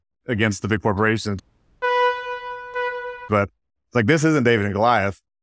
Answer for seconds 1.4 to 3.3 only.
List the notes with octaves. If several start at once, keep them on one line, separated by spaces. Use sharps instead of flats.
B4
B4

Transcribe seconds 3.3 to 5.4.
But it's like this isn't David and Goliath.